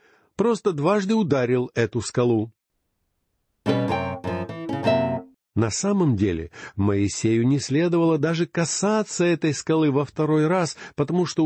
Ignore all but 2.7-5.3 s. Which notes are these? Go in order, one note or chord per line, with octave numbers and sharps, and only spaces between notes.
B2 G3 C#4 G4 G#4 B4
F#2 C3 C#5 G5
F#2 F3
E3
C#3 C#4
F#2 C3 A#3 F#4 E5